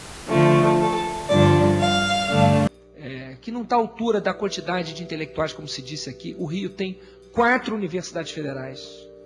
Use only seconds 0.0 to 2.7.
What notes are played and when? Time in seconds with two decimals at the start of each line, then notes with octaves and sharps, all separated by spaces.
0.29 D3 F3 A3
0.80 A4
1.28 G2 D3 F3 D4 D5
1.80 F5
2.28 G2 D3 A3 D4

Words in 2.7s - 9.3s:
é, que não está à altura da quantidade de intelectuais, como se disse aqui. O Rio tem quatro universidades federais